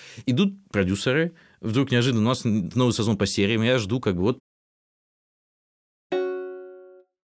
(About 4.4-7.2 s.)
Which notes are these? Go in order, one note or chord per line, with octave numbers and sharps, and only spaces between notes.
C#4 F#4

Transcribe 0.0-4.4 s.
идут продюсеры, вдруг неожиданно у нас новый сезон по сериям, я жду, как бы вот